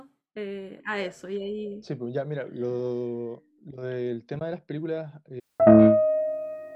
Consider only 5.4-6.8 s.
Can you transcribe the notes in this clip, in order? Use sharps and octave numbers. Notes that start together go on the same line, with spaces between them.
E5
A2 D#5